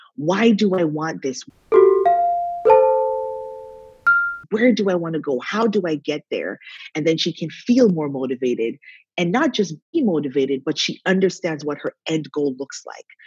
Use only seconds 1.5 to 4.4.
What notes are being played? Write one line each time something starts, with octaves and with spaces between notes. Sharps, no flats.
F#4 G4 A4
F5
A4 B4 C5 A5
F6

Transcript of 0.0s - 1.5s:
Why do I want this?